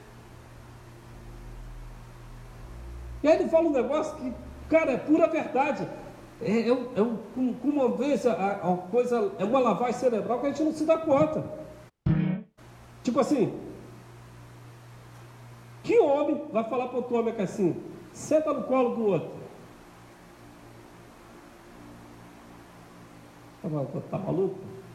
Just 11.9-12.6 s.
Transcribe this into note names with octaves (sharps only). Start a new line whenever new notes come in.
D#3 F#3 G3 A3